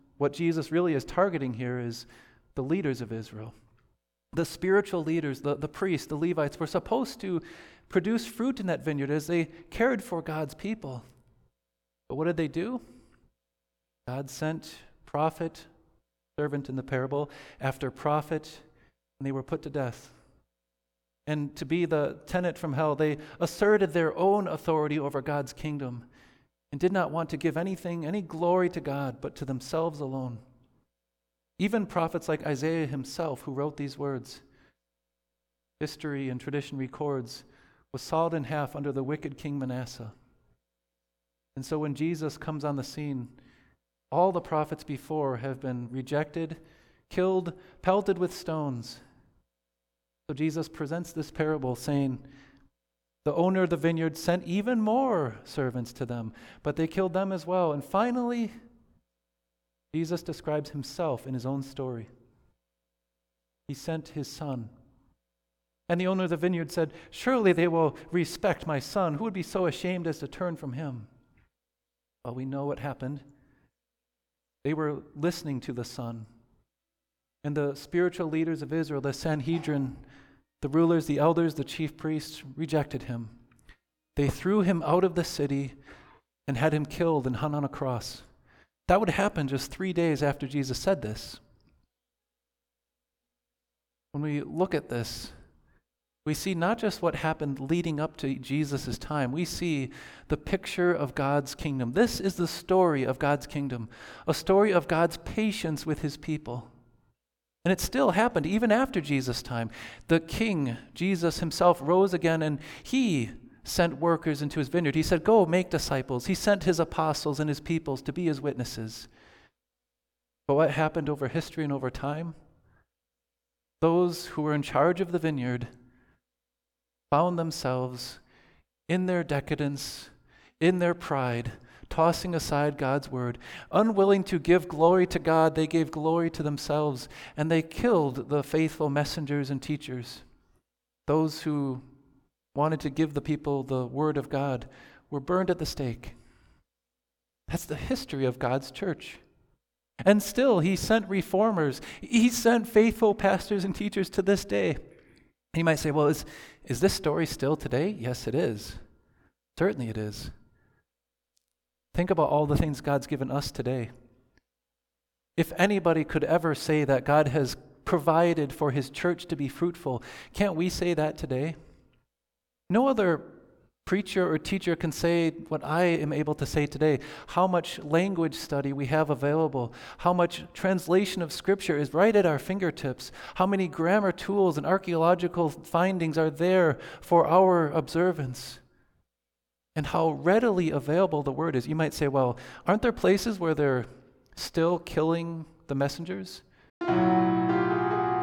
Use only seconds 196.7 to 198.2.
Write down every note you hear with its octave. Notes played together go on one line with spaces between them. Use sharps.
F4
B1 A2 F#3 E4 F#4
F4 G4
F#4 G#4
F#4 G#4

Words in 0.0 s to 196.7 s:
what Jesus really is targeting here is the leaders of Israel. The spiritual leaders, the, the priests, the Levites, were supposed to produce fruit in that vineyard as they cared for God's people. But what did they do? God sent prophet, servant in the parable, after prophet, and they were put to death. And to be the tenant from hell, they asserted their own authority over God's kingdom and did not want to give anything, any glory to God, but to themselves alone. Even prophets like Isaiah himself, who wrote these words, history and tradition records, was sawed in half under the wicked King Manasseh. And so when Jesus comes on the scene, all the prophets before have been rejected, killed, pelted with stones. So Jesus presents this parable saying, the owner of the vineyard sent even more servants to them, but they killed them as well. And finally, Jesus describes himself in his own story. He sent his son. And the owner of the vineyard said, Surely they will respect my son. Who would be so ashamed as to turn from him? Well, we know what happened. They were listening to the son. And the spiritual leaders of Israel, the Sanhedrin, the rulers, the elders, the chief priests rejected him. They threw him out of the city and had him killed and hung on a cross. That would happen just three days after Jesus said this. When we look at this, we see not just what happened leading up to Jesus' time, we see the picture of God's kingdom. This is the story of God's kingdom, a story of God's patience with his people. And it still happened even after Jesus' time. The king, Jesus himself, rose again and he sent workers into his vineyard. He said, Go make disciples. He sent his apostles and his peoples to be his witnesses. But what happened over history and over time? Those who were in charge of the vineyard found themselves in their decadence, in their pride, tossing aside God's word. Unwilling to give glory to God, they gave glory to themselves, and they killed the faithful messengers and teachers. Those who wanted to give the people the word of God were burned at the stake. That's the history of God's church. And still, he sent reformers. He sent faithful pastors and teachers to this day. You might say, well, is, is this story still today? Yes, it is. Certainly it is. Think about all the things God's given us today. If anybody could ever say that God has provided for his church to be fruitful, can't we say that today? No other preacher or teacher can say what I am able to say today. How much language study we have available, how much translation of Scripture is right at our fingertips, how many grammar tools and archaeological findings are there for our observance and how readily available the word is. You might say, well, aren't there places where they're still killing the messengers?